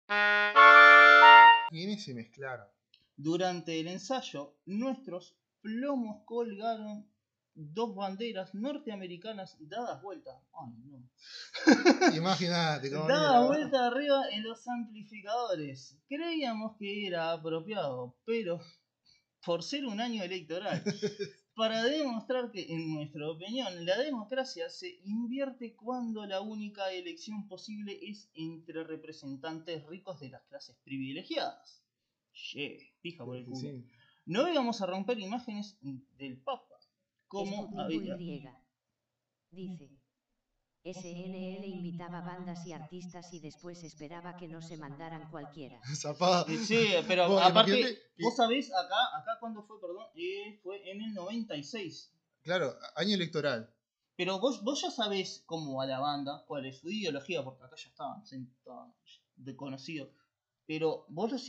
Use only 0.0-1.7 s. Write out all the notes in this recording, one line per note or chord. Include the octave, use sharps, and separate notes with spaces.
G#3
D4 A4 F5 C#6
D6
A#5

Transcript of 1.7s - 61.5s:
quiénes se mezclaron. Durante el ensayo, nuestros plomos colgaron dos banderas norteamericanas dadas vuelta. Ay, no. Imagínate cómo Dadas vuelta arriba en los amplificadores. Creíamos que era apropiado, pero por ser un año electoral, para demostrar que, en nuestra opinión, la democracia se invierte cuando la única elección posible es entre representantes ricos de las clases privilegiadas. Che, fija por el culo. No íbamos a romper imágenes del Papa como Dice. SNL invitaba bandas y artistas y después esperaba que no se mandaran cualquiera. Sí, pero aparte, vos sabés acá, acá cuando fue, perdón, eh, fue en el 96. Claro, año electoral. Pero vos, vos ya sabés cómo va la banda, cuál es su ideología, porque acá ya estaban, estaban desconocidos. Pero vos los